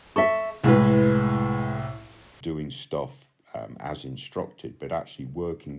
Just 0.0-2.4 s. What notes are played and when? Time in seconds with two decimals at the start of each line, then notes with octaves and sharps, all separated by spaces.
0.16 A4 E5 C#6
0.64 C2 A2 G#3 B4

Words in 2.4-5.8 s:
doing stuff um, as instructed, but actually working